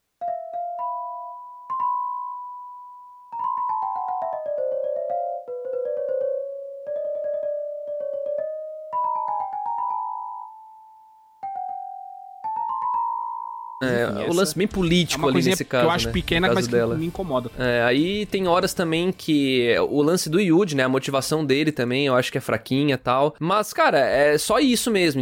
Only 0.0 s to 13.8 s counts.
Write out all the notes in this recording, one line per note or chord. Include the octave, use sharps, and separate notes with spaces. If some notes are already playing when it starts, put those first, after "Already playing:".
F5
E5
F5
B5
C6
B5
A#5
B5
C6
B5
A5
G5
F#5
F#5
E5
D#5
D5
C5
C#5
D5
E5
F5
B4
C5
B4
D5
C#5
C5
C#5
D5
D#5
D5
D#5
D5
D#5
D5
D5
C#5
C#5
D5
D#5
B5
A#5
A5
G#5
G5
G#5
A#5
B5
A5
G5
F#5
G5
A5
A#5
C6
B5
A#5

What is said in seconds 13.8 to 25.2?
É, o lance bem é político uma ali nesse que caso. eu acho né? pequena, mas caso que dela. me incomoda. É, aí tem horas também que o lance do Yuji, né, a motivação dele também, eu acho que é fraquinha e tal. Mas, cara, é só isso mesmo.